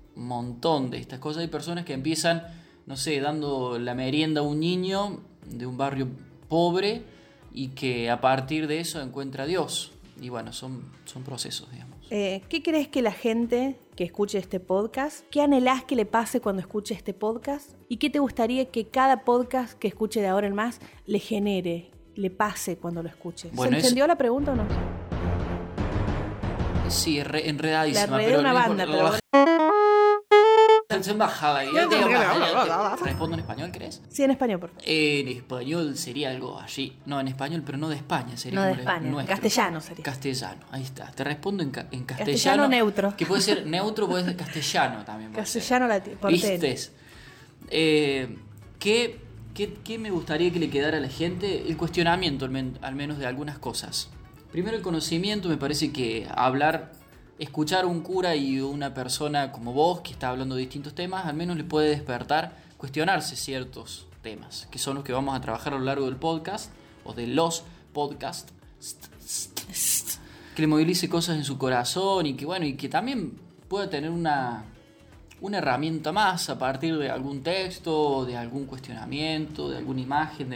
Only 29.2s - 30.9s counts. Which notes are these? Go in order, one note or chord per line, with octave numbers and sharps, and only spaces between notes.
C#4
E4
D#4
G#4
G#4
A4
A4
A4